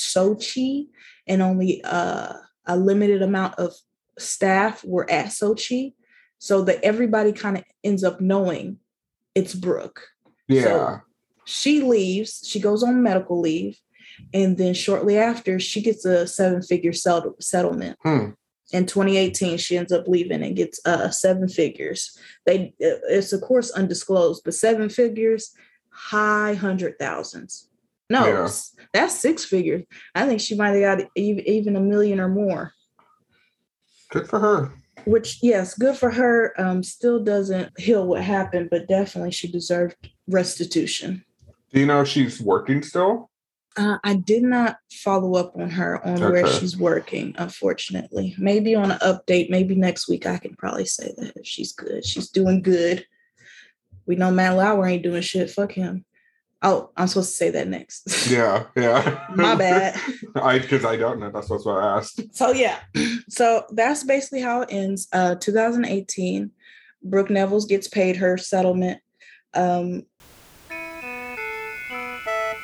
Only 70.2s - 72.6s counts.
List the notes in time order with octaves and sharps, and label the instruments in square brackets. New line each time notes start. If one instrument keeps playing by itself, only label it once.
[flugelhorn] E4 [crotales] A6 C#7 D#7
[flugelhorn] B3 [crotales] E7
[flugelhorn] A4 [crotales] F#6 C7 C#7
[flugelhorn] B3 [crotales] E6 D7 F#7
[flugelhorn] A4 [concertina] E5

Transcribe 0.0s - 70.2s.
Sochi and only uh, a limited amount of staff were at Sochi. So that everybody kind of ends up knowing it's Brooke. Yeah. So she leaves, she goes on medical leave, and then shortly after, she gets a seven figure settlement. Hmm. In 2018, she ends up leaving and gets uh, seven figures. They uh, it's of course undisclosed, but seven figures, high hundred thousands. No, Yeah. that's six figures. I think she might have got even, even a million or more. Good for her. Which, yes, good for her. Um, still doesn't heal what happened, but definitely she deserved restitution. Do you know if she's working still? Uh, I did not follow up on her on where she's working, unfortunately. Maybe on an update, maybe next week I can probably say that if she's good. She's doing good. We know Matt Lauer ain't doing shit. Fuck him. Oh, I'm supposed to say that next. Yeah, yeah. My bad. I because I don't know. That's what I asked. So yeah, so that's basically how it ends. Uh, 2018, Brooke Nevils gets paid her settlement. Um,